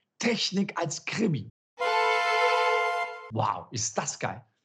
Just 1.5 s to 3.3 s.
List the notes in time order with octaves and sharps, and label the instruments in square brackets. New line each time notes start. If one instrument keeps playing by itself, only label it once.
[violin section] A4 B4 [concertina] F5 C6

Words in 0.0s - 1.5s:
Technik als Krimi.